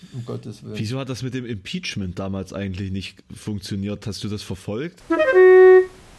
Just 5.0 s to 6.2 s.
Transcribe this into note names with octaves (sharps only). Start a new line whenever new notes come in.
E4
D#5
C5
F#4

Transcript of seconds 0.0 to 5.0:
um Gottes Willen. Wieso hat das mit dem Impeachment damals eigentlich nicht funktioniert? Hast du das verfolgt?